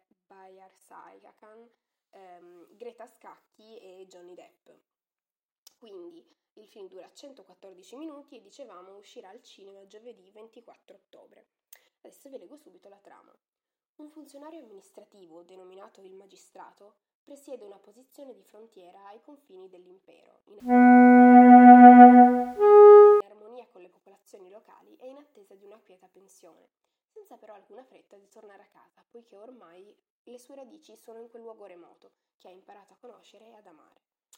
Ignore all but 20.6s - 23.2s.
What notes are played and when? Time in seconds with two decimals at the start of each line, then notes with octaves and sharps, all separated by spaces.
20.64 B3
22.58 G#4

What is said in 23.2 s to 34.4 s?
armonia con le popolazioni locali e in attesa di una quieta pensione, senza però alcuna fretta di tornare a casa, poiché ormai le sue radici sono in quel luogo remoto che ha imparato a conoscere e ad amare.